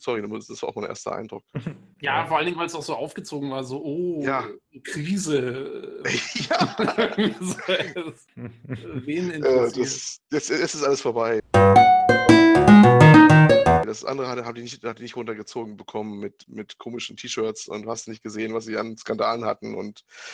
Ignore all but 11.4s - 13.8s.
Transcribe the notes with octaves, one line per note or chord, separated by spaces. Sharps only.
G2
F#5
C5
E4
D2
G#3
B2
D#3
D#4
D#3
C#5
E2